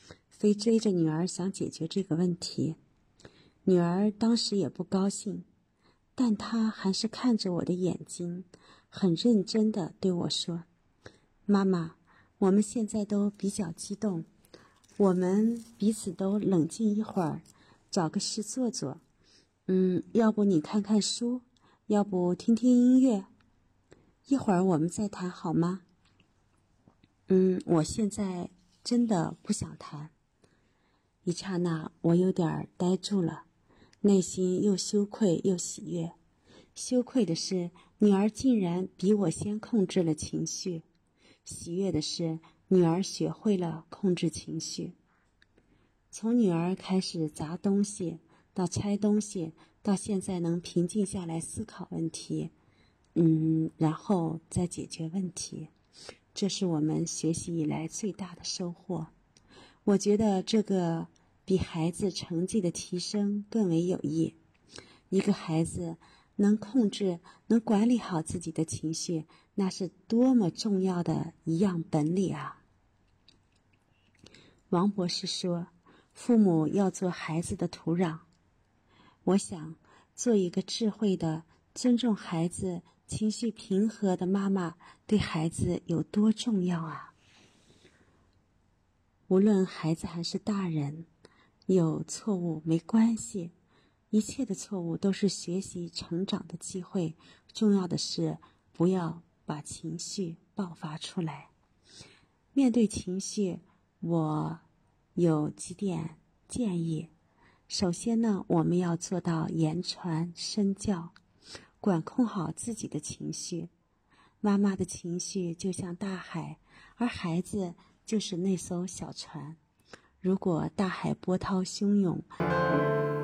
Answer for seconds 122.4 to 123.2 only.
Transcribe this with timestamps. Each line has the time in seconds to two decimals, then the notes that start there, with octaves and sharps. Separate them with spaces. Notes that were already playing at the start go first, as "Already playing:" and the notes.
Already playing: E2 D3 F3 B3 B4
122.50 C5
122.70 D3 A3 E4